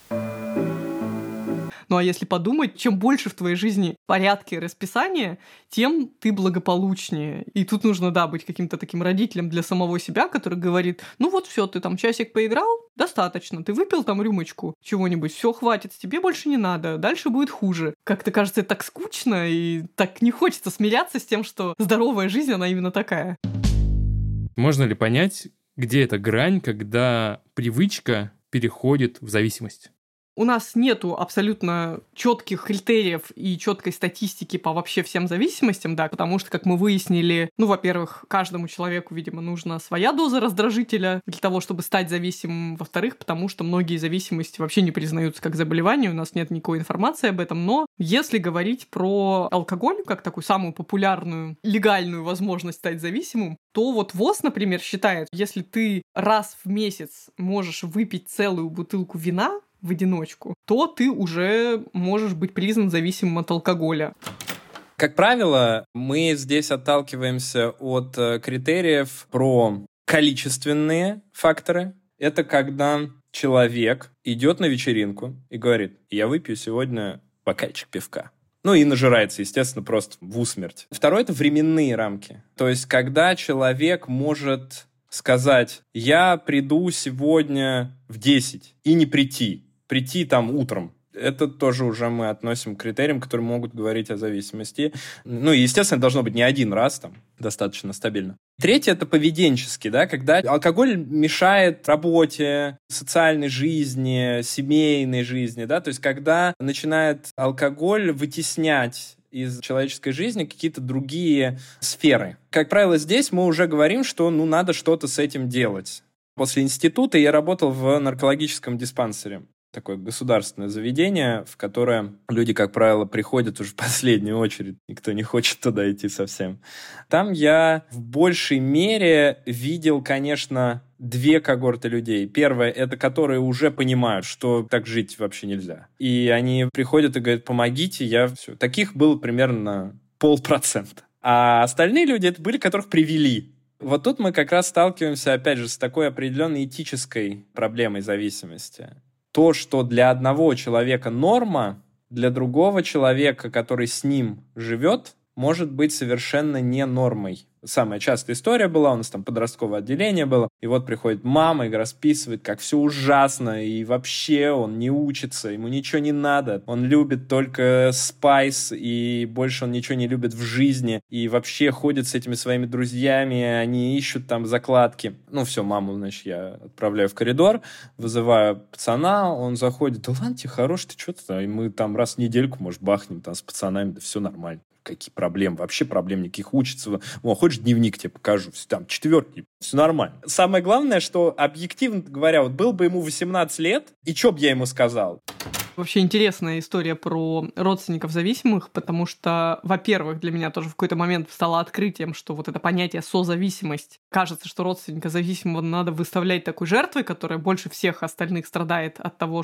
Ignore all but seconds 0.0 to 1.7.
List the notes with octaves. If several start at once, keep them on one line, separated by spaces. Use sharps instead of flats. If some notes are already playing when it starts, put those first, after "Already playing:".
A2 D5
E3 G3 C#4 E4
A2
E3 G3 C#4 E4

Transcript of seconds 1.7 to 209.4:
Ну, а если подумать, чем больше в твоей жизни порядки и расписания, тем ты благополучнее. И тут нужно, да, быть каким-то таким родителем для самого себя, который говорит, ну вот все, ты там часик поиграл, достаточно, ты выпил там рюмочку чего-нибудь, все хватит, тебе больше не надо, дальше будет хуже. Как-то кажется, это так скучно и так не хочется смиряться с тем, что здоровая жизнь, она именно такая. Можно ли понять, где эта грань, когда привычка переходит в зависимость? У нас нету абсолютно четких критериев и четкой статистики по вообще всем зависимостям, да, потому что, как мы выяснили, ну, во-первых, каждому человеку, видимо, нужна своя доза раздражителя для того, чтобы стать зависимым. Во-вторых, потому что многие зависимости вообще не признаются как заболевание, у нас нет никакой информации об этом. Но если говорить про алкоголь как такую самую популярную легальную возможность стать зависимым, то вот ВОЗ, например, считает, если ты раз в месяц можешь выпить целую бутылку вина, в одиночку, то ты уже можешь быть признан зависимым от алкоголя. Как правило, мы здесь отталкиваемся от э, критериев про количественные факторы. Это когда человек идет на вечеринку и говорит, я выпью сегодня бокальчик пивка. Ну и нажирается, естественно, просто в усмерть. Второе– это временные рамки. То есть, когда человек может сказать, я приду сегодня в 10 и не прийти прийти там утром. Это тоже уже мы относим к критериям, которые могут говорить о зависимости. Ну, и, естественно, должно быть не один раз, там, достаточно стабильно. Третье– это поведенческий, да, когда алкоголь мешает работе, социальной жизни, семейной жизни, да, то есть когда начинает алкоголь вытеснять из человеческой жизни какие-то другие сферы. Как правило, здесь мы уже говорим, что ну надо что-то с этим делать. После института я работал в наркологическом диспансере такое государственное заведение, в которое люди, как правило, приходят уже в последнюю очередь. Никто не хочет туда идти совсем. Там я в большей мере видел, конечно, две когорты людей. Первая— это которые уже понимают, что так жить вообще нельзя. И они приходят и говорят, помогите, я все. Таких было примерно полпроцента. А остальные люди— это были, которых привели. Вот тут мы как раз сталкиваемся, опять же, с такой определенной этической проблемой зависимости то, что для одного человека норма, для другого человека, который с ним живет, может быть совершенно не нормой. Самая частая история была, у нас там подростковое отделение было, и вот приходит мама и расписывает, как все ужасно, и вообще он не учится, ему ничего не надо, он любит только спайс, и больше он ничего не любит в жизни, и вообще ходит с этими своими друзьями, они ищут там закладки. Ну все, маму, значит, я отправляю в коридор, вызываю пацана, он заходит, да ладно тебе, хорош, ты что то и мы там раз в недельку, может, бахнем там с пацанами, да все нормально какие проблемы, вообще проблем никаких учится. О, хочешь дневник тебе покажу, все там четверки, все нормально. Самое главное, что объективно говоря, вот был бы ему 18 лет, и что бы я ему сказал? Вообще интересная история про родственников зависимых, потому что, во-первых, для меня тоже в какой-то момент стало открытием, что вот это понятие созависимость. Кажется, что родственника зависимого надо выставлять такой жертвой, которая больше всех остальных страдает от того,